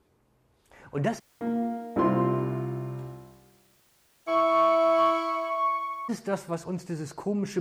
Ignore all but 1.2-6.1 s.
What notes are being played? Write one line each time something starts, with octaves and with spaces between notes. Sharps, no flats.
A#3
C2 C3 E4 F4 C6
E4 C#6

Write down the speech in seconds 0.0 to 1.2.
Und das